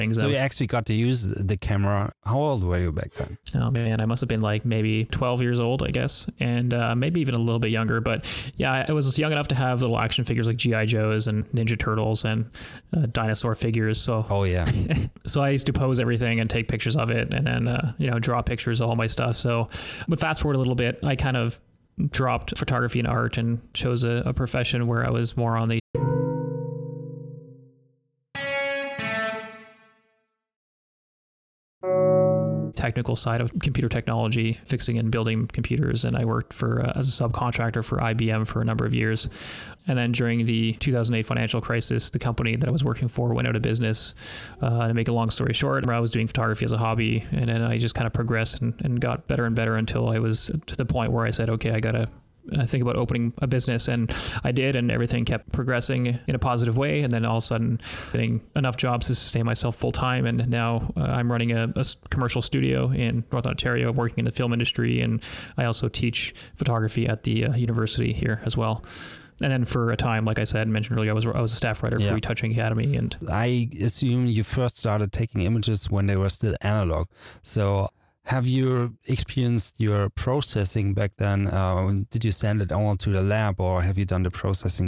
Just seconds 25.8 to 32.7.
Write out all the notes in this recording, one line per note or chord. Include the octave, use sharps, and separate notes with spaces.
C3 D#3 A#4 B4
C#4
A3
A2 D#3 F#3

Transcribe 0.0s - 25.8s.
things. So you actually got to use the camera. How old were you back then? Oh man, I must have been like maybe 12 years old, I guess, and uh, maybe even a little bit younger. But yeah, I was young enough to have little action figures like GI Joes and Ninja Turtles and uh, dinosaur figures. So oh yeah, so I used to pose everything and take pictures of it, and then uh, you know draw pictures of all my stuff. So, but fast forward a little bit, I kind of dropped photography and art and chose a, a, profession where I was more on the